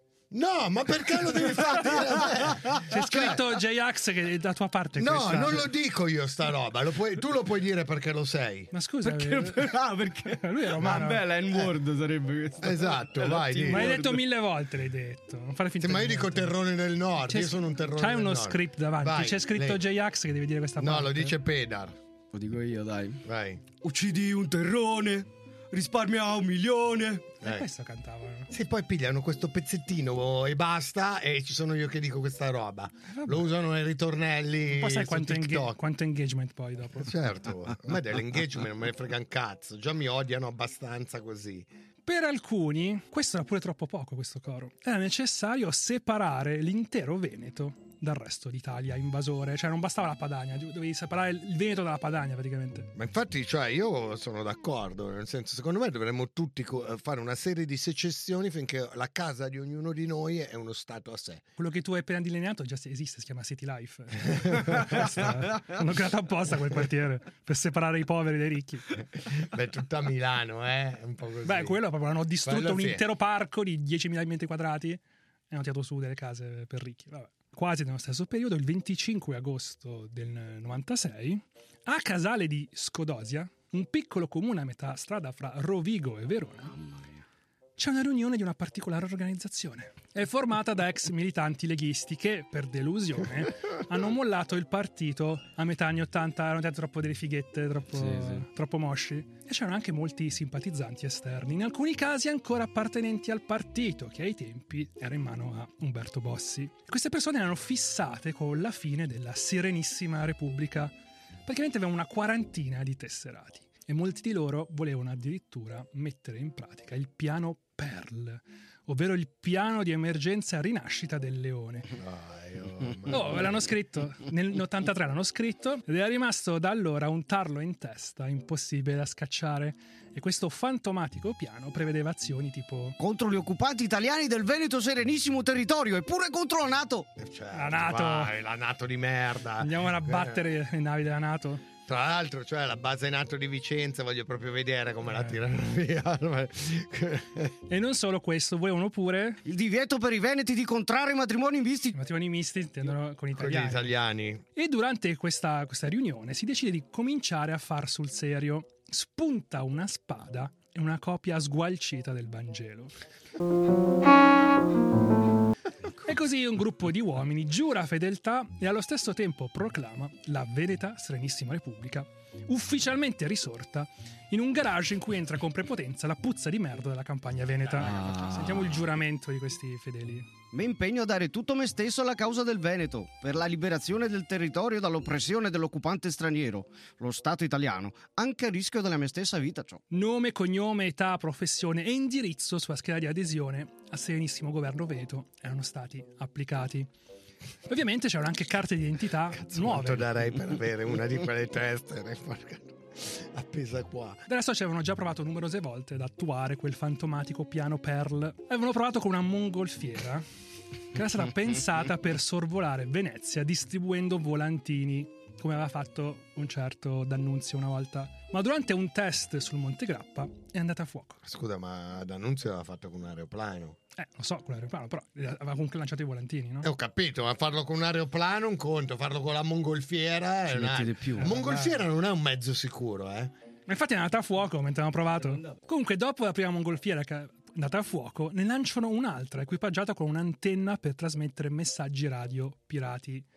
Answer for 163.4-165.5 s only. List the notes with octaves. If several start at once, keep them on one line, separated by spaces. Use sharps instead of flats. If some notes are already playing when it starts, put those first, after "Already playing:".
Already playing: F3
F4
F#3
C4
C#4 D#4
D#4
D#4
F3
A#3
A2
A3
A3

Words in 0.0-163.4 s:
No, ma perché lo devi fare? C'è scritto J-Ax che è da tua parte. No, questa. non lo dico io sta roba, lo puoi- tu lo puoi dire perché lo sei. Ma scusa, Perché, eh, ah, perché? lui è romano. Vabbè, la N-word sarebbe questo. Esatto, È vai, di. Ma hai detto mille volte, l'hai detto. Non fare finta Sì, ma io dico terrone del nord, C'è- io sono un terrone C'hai uno nord. script davanti. Vai, C'è scritto lei. J-Ax che devi dire questa parte. No, lo dice Pedar. Lo dico io, dai. Vai. Uccidi un terrone, risparmia un milione. E Eh. questo cantavano. Sì, poi pigliano questo pezzettino e basta e ci sono io che dico questa roba. Lo usano nei ritornelli Poi sai quanto, enga- TikTok. quanto engagement poi dopo. Certo, a me dell'engagement non me ne frega un cazzo, già mi odiano abbastanza così. Per alcuni, questo era pure troppo poco, questo coro. Era necessario separare l'intero Veneto dal resto d'Italia invasore. Cioè, non bastava la Padania, dovevi separare il Veneto dalla Padania praticamente. Ma infatti, cioè, io sono d'accordo, nel senso, secondo me dovremmo tutti co- fare una serie di secessioni finché la casa di ognuno di noi è uno stato a sé. Quello che tu hai appena delineato già esiste, si chiama City Life. Hanno creato apposta quel quartiere per separare i poveri dai ricchi. Beh, tutta Milano, eh? Un po' così. Beh, quello proprio hanno distrutto Quello un sì. intero parco di 10.000 metri quadrati e hanno tirato su delle case per ricchi. Vabbè. Quasi nello stesso periodo, il 25 agosto del 96, a Casale di Scodosia, un piccolo comune a metà strada fra Rovigo e Verona, c'è una riunione di una particolare organizzazione. È formata da ex militanti leghisti che, per delusione, hanno mollato il partito a metà anni 80, erano diventati troppo delle fighette, troppo, Sì, sì. troppo mosci. E c'erano anche molti simpatizzanti esterni, in alcuni casi ancora appartenenti al partito, che ai tempi era in mano a Umberto Bossi. Queste persone erano fissate con la fine della Serenissima Repubblica. Praticamente avevano una quarantina di tesserati e molti di loro volevano addirittura mettere in pratica il piano Pearl, ovvero il piano di emergenza rinascita del leone. Dai, oh, Oh, l'hanno scritto, nell'83 l'hanno scritto ed è rimasto da allora un tarlo in testa impossibile da scacciare e questo fantomatico piano prevedeva azioni tipo Contro gli occupanti italiani del Veneto Serenissimo Territorio e pure contro la NATO. Certo, La NATO. vai, la NATO di merda. andiamo a battere le navi della Nato. Tra l'altro, cioè la base nato di Vicenza, voglio proprio vedere come la Eh. tirano via. E non solo questo, volevano pure Il divieto per i veneti di contrarre matrimoni misti. i matrimoni misti intendono con i Con gli italiani. italiani. E durante questa, questa riunione si decide di cominciare a far sul serio. Spunta una spada una copia sgualcita del Vangelo.